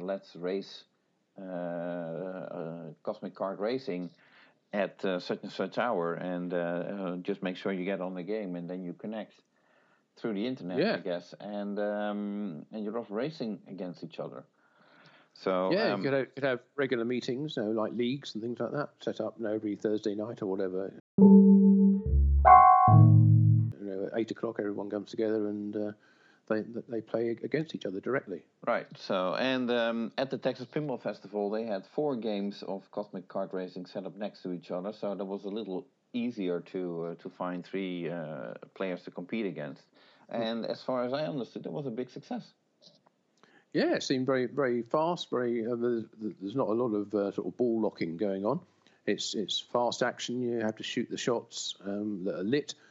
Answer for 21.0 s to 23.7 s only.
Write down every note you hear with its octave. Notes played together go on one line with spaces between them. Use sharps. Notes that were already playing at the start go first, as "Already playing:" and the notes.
G3 A4
C#2
E5 F#5 G5 C6 C#6
A2 D#3